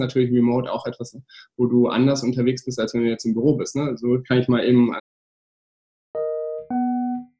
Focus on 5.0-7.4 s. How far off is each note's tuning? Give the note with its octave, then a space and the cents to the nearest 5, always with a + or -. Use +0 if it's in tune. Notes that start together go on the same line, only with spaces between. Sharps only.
A#4 +0 D#5 +0
B3 -10 F#5 +25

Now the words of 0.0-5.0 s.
natürlich remote auch etwas, wo du anders unterwegs bist, als wenn du jetzt im Büro bist. Ne? So kann ich mal eben